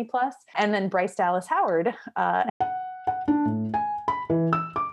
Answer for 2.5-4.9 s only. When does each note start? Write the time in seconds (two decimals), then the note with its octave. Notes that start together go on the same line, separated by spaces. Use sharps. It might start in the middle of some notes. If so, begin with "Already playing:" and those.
2.60 F#5
3.07 F#5
3.28 D4
3.45 A2
3.74 G#5
4.08 B5
4.30 E3
4.53 E6
4.76 D6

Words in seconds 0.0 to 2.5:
Plus. And then Bryce Dallas Howard uh,